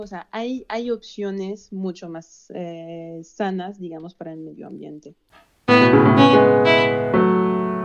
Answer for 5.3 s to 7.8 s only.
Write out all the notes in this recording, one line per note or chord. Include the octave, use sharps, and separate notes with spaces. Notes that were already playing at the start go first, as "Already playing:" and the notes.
A2 B3
B2
A2 C#3
A2 C#3
B3 C#4
G#3 B3
E4
F#3 A3